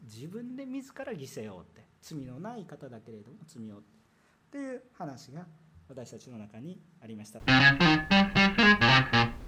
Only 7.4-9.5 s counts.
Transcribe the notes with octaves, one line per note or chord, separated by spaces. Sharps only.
C3
C#3
F3
D#3
G3
G3
A#3
G#3
A#2
C3
A#2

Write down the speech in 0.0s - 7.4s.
自分で自ら犠牲を負って罪のない方だけれども罪を負って。という話が私たちの中にありました。